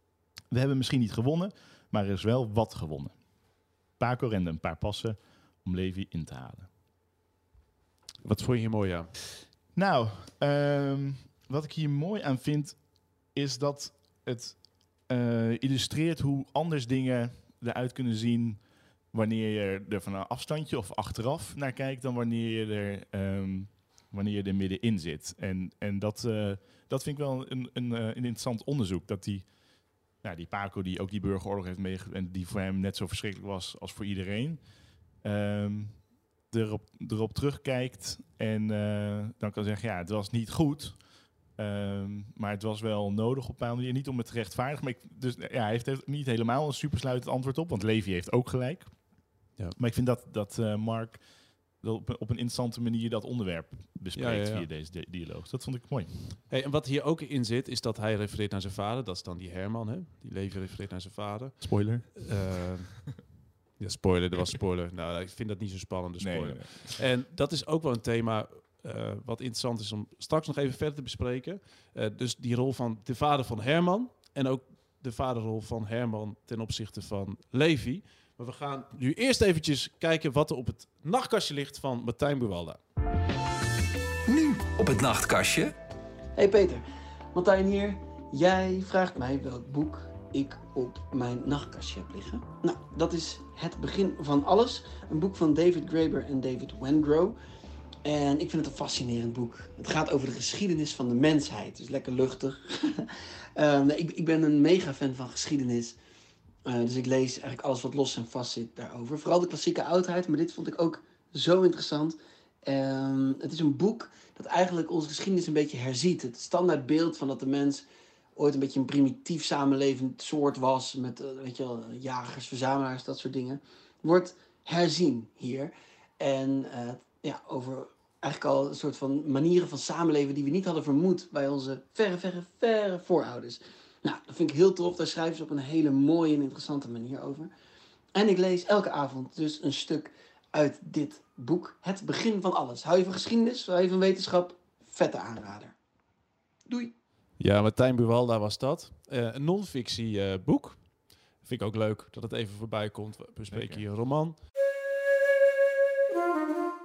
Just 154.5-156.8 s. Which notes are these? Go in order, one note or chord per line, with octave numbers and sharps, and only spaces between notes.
C#5
G#4
F4
D#4
D#4
F4